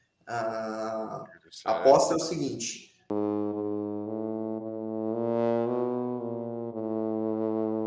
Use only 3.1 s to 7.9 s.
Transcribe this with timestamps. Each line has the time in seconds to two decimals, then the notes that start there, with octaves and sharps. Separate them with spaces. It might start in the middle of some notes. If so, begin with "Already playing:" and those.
Already playing: G#2
3.54 G#2
4.07 A2
4.60 A2
5.14 A#2
5.67 B2
6.20 A#2
6.73 A2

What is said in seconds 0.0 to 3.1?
a, aposta é o seguinte: